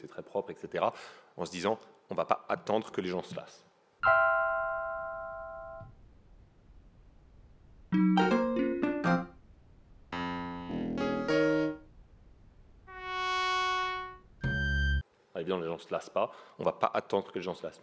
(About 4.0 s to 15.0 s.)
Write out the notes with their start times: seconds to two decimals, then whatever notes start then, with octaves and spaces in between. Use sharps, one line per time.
4.03 E5 G5 C6 E6 F6
7.92 F#3 D#4
8.17 F#4 A#4 G5 A#5
8.31 A#3 C5
8.56 C#4 F4
8.83 D4
9.04 F2 F3 C4 F5 D6 G6
10.12 F2
10.69 E1
10.98 C#4 G#4
11.28 D#3 A#4 C#5 D#5
12.90 F#4
14.44 C#2 G6